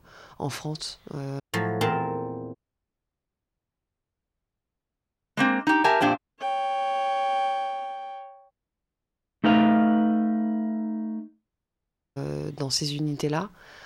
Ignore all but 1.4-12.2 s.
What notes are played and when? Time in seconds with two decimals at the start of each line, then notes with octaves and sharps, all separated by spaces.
1.54 A2 F3 F#3
1.81 E2 A#2 C4 A#4 C5 A5
5.37 G#3 A#3 C4
5.67 D#4 G4
5.84 G4 A#4 E5 G#5 A5
6.01 F2 A#2 D4 G4 C5
6.40 C#5 G5
9.44 A3 D#4 B4 F5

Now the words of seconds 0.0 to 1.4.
en France